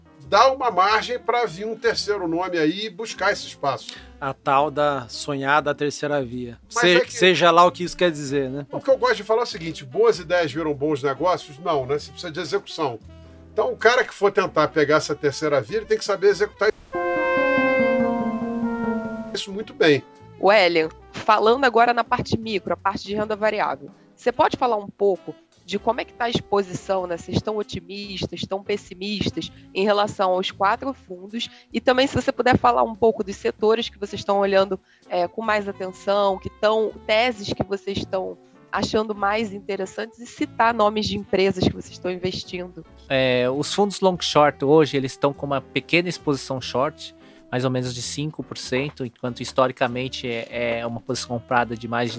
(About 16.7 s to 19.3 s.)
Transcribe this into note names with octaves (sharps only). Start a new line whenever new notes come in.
F4 C5
D#4
C#4
C4
A#3
A#3
A3
A#3
A#3 A#4
A3
A3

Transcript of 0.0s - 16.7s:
dá uma margem para vir um terceiro nome aí e buscar esse espaço. A tal da sonhada terceira via. Se, é que... Seja lá o que isso quer dizer, né? O que eu gosto de falar é o seguinte: boas ideias viram bons negócios? Não, né? Você precisa de execução. Então, o cara que for tentar pegar essa terceira via, ele tem que saber executar